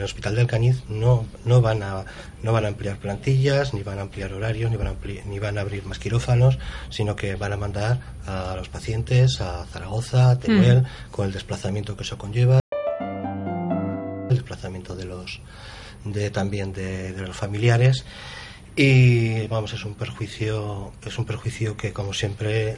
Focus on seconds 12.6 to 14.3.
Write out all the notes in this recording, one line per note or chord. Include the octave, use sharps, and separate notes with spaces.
D5
E5
G2 F5
G2 G5
F3 F5
G2 E5
G2